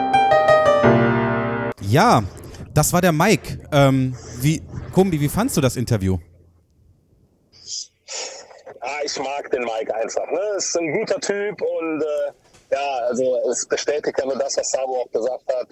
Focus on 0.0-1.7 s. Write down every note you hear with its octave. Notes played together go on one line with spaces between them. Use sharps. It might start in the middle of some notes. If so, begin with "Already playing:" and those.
Already playing: C2 C3 G3 C4 G5
G5
D#5
D#5
D5
C2 A#2 G3 A#3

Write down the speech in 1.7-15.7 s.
Ja, das war der Mike. Ähm, wie, Kumbi, wie fandst du das Interview? Ah, ich mag den Mike einfach. Ne? Ist ein guter Typ und äh, ja, also es bestätigt ja nur das, was Sabo auch gesagt hat.